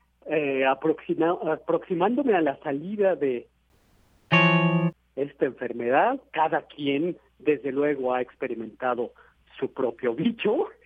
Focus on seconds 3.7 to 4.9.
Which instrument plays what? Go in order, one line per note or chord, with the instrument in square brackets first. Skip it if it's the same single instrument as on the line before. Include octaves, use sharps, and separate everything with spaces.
[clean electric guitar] E3 F3 C#5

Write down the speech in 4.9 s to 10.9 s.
esta enfermedad, cada quien, desde luego, ha experimentado su propio bicho.